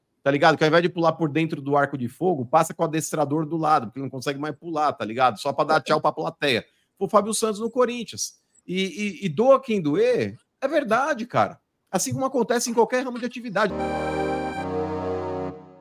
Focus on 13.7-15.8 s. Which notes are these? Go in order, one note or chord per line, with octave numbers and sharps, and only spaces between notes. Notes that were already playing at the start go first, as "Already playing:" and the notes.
Already playing: D#2 D#3 G3 C4
G5
F#2 D#3 F#3